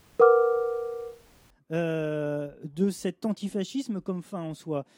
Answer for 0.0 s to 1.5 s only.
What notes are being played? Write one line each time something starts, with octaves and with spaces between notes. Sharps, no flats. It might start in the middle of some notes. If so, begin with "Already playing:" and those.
A#4 B4 F#5 D6 F6